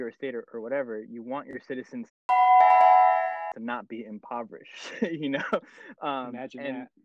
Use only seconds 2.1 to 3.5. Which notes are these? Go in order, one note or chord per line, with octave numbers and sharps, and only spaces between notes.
F#5 B5
E5 G#5
F#5 B5
E5 G#5